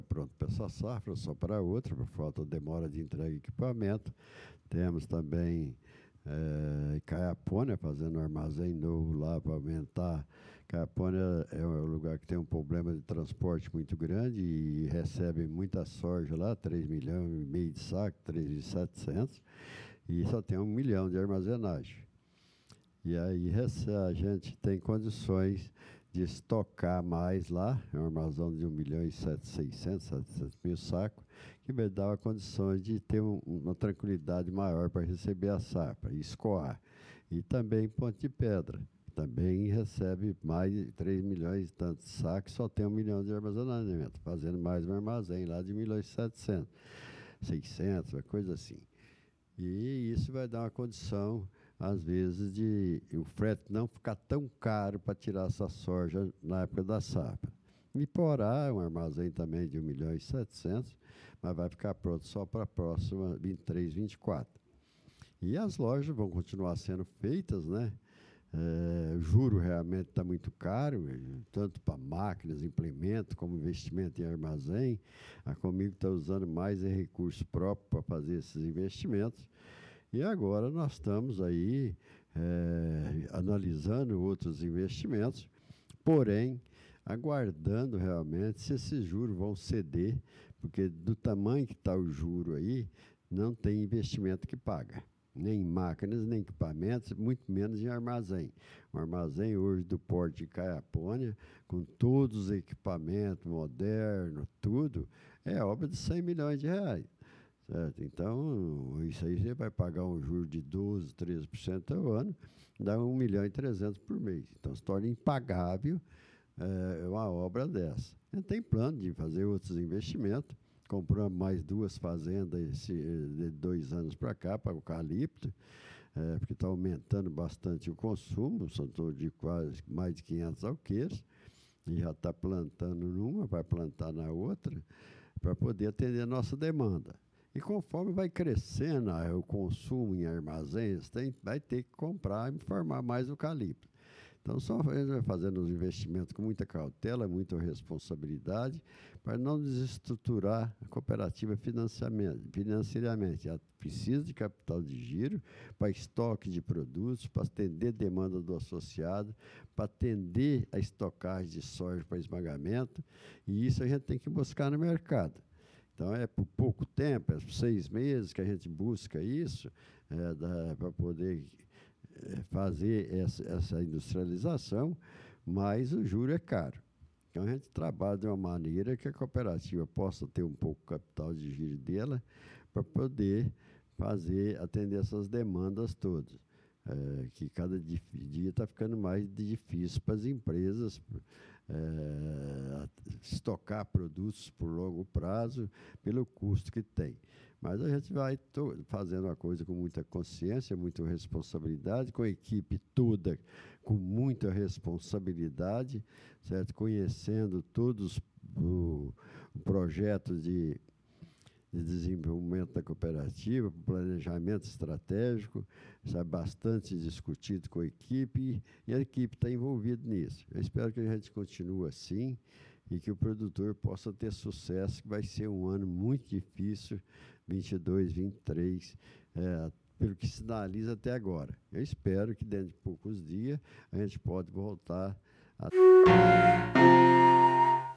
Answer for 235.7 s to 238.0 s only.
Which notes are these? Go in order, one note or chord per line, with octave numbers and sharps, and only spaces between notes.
F#4
A#1 F#3 F5
C3 F3 A#5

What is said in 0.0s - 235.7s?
pronto para essa safra, só para outra, por falta de demora de entrega de equipamento. Temos também é, Caiapônia, fazendo um armazém novo lá para aumentar. Caiapônia é um lugar que tem um problema de transporte muito grande e recebe muita soja lá, 3 milhões e meio de saco, 3.700, e só tem um milhão de armazenagem. E aí a gente tem condições de estocar mais lá, é um armazém de 1 milhão e 700, 700 mil sacos, que me dava condições de ter um, uma tranquilidade maior para receber a safra e escoar. E também Ponte de Pedra, também recebe mais de 3 milhões e tantos sacos, só tem um milhão de armazenamento, fazendo mais um armazém lá de 1 milhão e 700, 600, uma coisa assim. E isso vai dar uma condição às vezes, de o frete não ficar tão caro para tirar essa soja na época da safra. E Porá é um armazém também de 1 milhão e 700, mas vai ficar pronto só para a próxima 23, 24. E as lojas vão continuar sendo feitas, né? É, juro realmente está muito caro, tanto para máquinas, implementos, como investimento em armazém. A Comigo está usando mais recursos próprios para fazer esses investimentos. E agora nós estamos aí é, analisando outros investimentos, porém aguardando realmente se esses juros vão ceder, porque do tamanho que está o juro aí, não tem investimento que paga. Nem em máquinas, nem equipamentos, muito menos em armazém. O armazém hoje do Porto de Caiapônia, com todos os equipamentos modernos, tudo, é obra de 100 milhões de reais. Certo? Então, isso aí você vai pagar um juro de 12%, 13% ao ano, dá 1 milhão e 300 por mês. Então, se torna impagável é, uma obra dessa. Gente tem plano de fazer outros investimentos. Compramos mais duas fazendas esse, de dois anos para cá, para o eucalipto, é, porque está aumentando bastante o consumo, são de quase mais de 500 alqueires, e já está plantando numa, vai plantar na outra, para poder atender a nossa demanda. E conforme vai crescendo o consumo em armazéns, tem, vai ter que comprar e formar mais eucalipto. Então, só fazendo os investimentos com muita cautela, muita responsabilidade, para não desestruturar a cooperativa financeiramente. Ela precisa de capital de giro para estoque de produtos, para atender demanda do associado, para atender a estocagem de soja para esmagamento, e isso a gente tem que buscar no mercado. Então, é por pouco tempo, é por seis meses que a gente busca isso, é, para poder é, fazer essa, essa industrialização, mas o juro é caro. Então, a gente trabalha de uma maneira que a cooperativa possa ter um pouco de capital de giro dela para poder fazer, atender essas demandas todas. É, que cada dia está ficando mais difícil para as empresas é, estocar produtos por longo prazo pelo custo que tem. Mas a gente vai fazendo a coisa com muita consciência, muita responsabilidade, com a equipe toda com muita responsabilidade, certo? conhecendo todos o, o projeto de de desenvolvimento da cooperativa, planejamento estratégico, isso é bastante discutido com a equipe e a equipe está envolvida nisso. Eu espero que a gente continue assim e que o produtor possa ter sucesso, que vai ser um ano muito difícil, 22, 23, é, pelo que sinaliza até agora. Eu espero que dentro de poucos dias a gente pode voltar a